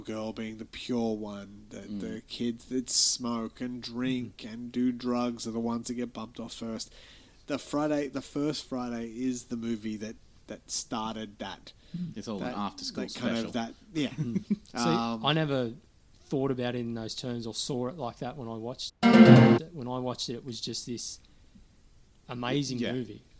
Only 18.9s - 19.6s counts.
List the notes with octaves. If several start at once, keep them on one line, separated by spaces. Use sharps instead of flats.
G3 A#3
F3 A3
C3 D#3
A#2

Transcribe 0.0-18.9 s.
girl being the pure one, the, mm. the kids that smoke and drink mm-hmm. and do drugs are the ones that get bumped off first. The Friday, the first Friday is the movie that, that started that. Mm. It's all that an after school special. kind of that, yeah. Mm. See, Um, I never thought about it in those terms or saw it like that when I watched